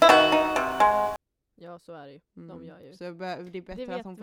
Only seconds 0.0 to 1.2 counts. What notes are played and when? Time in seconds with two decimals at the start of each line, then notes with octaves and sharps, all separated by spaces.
0.02 E4
0.09 D#3 F#4
0.32 D#4
0.56 C3
0.80 G#3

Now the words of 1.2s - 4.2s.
ja så är det ju. Mm. gör ju- Så det är bättre vet att hon vi.